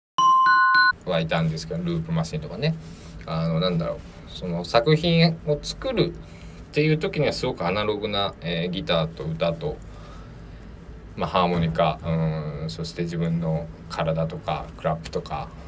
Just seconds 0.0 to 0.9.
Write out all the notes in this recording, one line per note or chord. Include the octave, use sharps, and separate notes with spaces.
C6
F#6
F#6